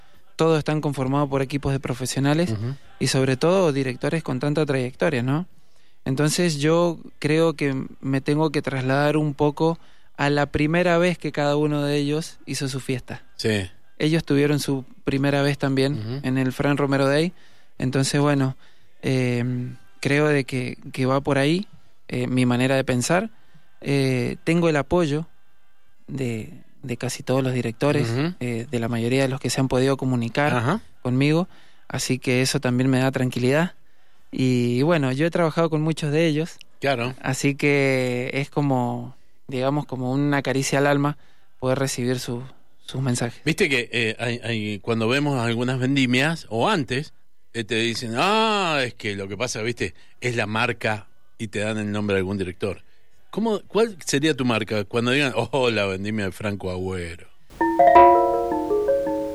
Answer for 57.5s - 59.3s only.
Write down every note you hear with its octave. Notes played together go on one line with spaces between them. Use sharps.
E4
C#5 F5
E5
F4 C#5 F5
A#4
A#4
D#4
G#4
C#5
D#4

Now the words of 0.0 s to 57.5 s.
todos están conformados por equipos de profesionales y sobre todo directores con tanta trayectoria, ¿no? Entonces yo creo que me tengo que trasladar un poco a la primera vez que cada uno de ellos hizo su fiesta. Sí. Ellos tuvieron su primera vez también en el Fran Romero Day. Entonces, bueno, eh, creo de que, que va por ahí eh, mi manera de pensar. Eh, tengo el apoyo de, de casi todos los directores, eh, de la mayoría de los que se han podido comunicar conmigo, así que eso también me da tranquilidad. Y bueno, yo he trabajado con muchos de ellos, Claro. así que es como, digamos, como una caricia al alma poder recibir su- sus mensajes. Viste que hay- hay- cuando vemos algunas vendimias, o antes, eh, te dicen, ah, es que lo que pasa, viste, es la marca y te dan el nombre de algún director. ¿Cómo, ¿Cuál sería tu marca cuando digan, oh, la vendimia de Franco Agüero?